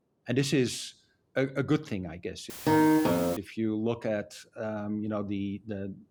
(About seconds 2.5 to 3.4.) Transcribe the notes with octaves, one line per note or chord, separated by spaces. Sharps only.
D#3
F2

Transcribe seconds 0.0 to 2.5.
And this is a, a, good thing i guess.